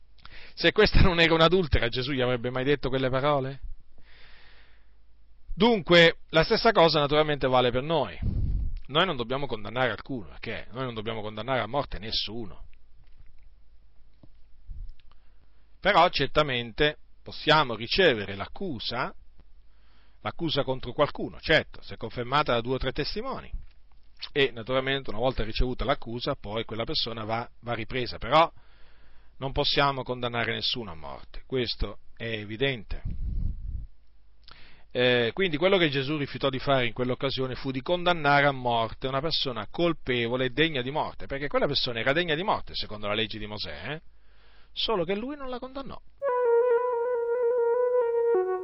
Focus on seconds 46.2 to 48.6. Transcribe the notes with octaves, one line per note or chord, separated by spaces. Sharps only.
C#5
B4
A#4
B4
A#4
B4
A#4
B4
A#4
A#4
B4
A#4
B4
A#4
B4
B4
A#4
A#4
A#4
F#4
F#4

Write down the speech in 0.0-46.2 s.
se questa non era un'adultera Gesù gli avrebbe mai detto quelle parole? Dunque, la stessa cosa naturalmente vale per noi. Noi non dobbiamo condannare alcuno, perché noi non dobbiamo condannare a morte nessuno. Però certamente possiamo ricevere l'accusa, l'accusa contro qualcuno, certo, se confermata da due o tre testimoni. E naturalmente una volta ricevuta l'accusa, poi quella persona va, va ripresa, però non possiamo condannare nessuno a morte, questo è evidente. Eh, quindi quello che Gesù rifiutò di fare in quell'occasione fu di condannare a morte una persona colpevole e degna di morte, perché quella persona era degna di morte secondo la legge di Mosè, eh? solo che lui non la condannò.